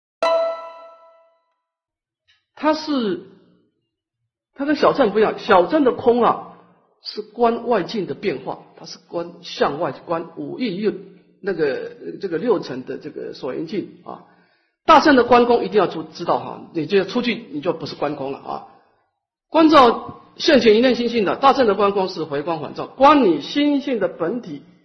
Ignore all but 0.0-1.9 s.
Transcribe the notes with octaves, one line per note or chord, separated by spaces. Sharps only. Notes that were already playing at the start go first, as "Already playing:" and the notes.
E5 B5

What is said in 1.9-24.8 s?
它是它跟小镇不一样，小镇的空啊是观外境的变化，它是观向外观五蕴六那个这个六层的这个所缘境啊。大圣的观空一定要知知道哈，你就要出去你就不是观空了啊。观照现前一念心性的大圣的观空是回光返照，观你心性的本体，